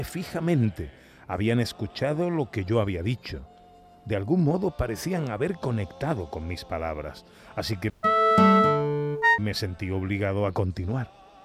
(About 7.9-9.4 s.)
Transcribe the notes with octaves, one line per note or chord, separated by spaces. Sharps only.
A3 E5
G3 A3
D3
A#5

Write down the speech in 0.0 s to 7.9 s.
fijamente. Habían escuchado lo que yo había dicho. De algún modo parecían haber conectado con mis palabras, así que